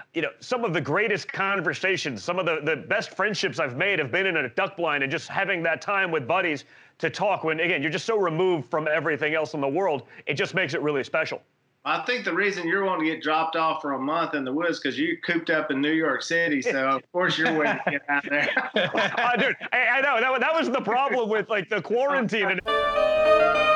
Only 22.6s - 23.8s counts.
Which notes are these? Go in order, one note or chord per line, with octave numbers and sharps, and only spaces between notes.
A3 D5
A2
C4 D#5
A2
A3 D#5
D#3 F5
C4 D#5